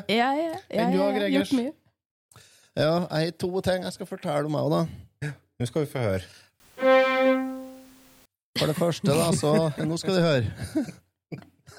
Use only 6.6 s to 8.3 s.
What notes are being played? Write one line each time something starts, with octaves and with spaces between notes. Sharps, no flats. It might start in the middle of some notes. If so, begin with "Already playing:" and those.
C4